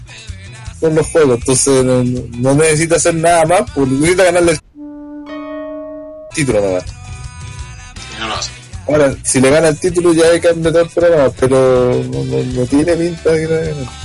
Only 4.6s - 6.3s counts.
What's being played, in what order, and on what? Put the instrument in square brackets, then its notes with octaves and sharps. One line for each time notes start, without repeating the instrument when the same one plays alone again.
[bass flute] D4
[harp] D#5 C#6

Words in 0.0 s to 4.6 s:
con los juegos, entonces no, no- no necesita hacer nada más, pues necesita ganarle el